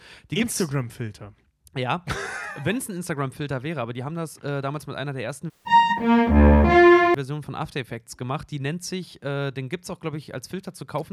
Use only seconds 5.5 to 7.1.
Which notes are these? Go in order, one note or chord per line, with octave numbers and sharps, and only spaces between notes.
A#5
A#3
D2
F4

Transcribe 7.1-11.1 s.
Versionen von After Effects gemacht. Die nennt sich, äh, den gibt es auch, glaube ich, als Filter zu kaufen.